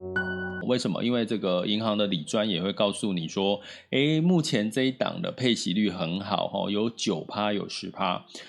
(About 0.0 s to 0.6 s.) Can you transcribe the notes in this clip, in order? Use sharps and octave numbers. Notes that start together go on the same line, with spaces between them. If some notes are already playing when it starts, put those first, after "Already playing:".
Already playing: F#2 F#3
F#3 F#6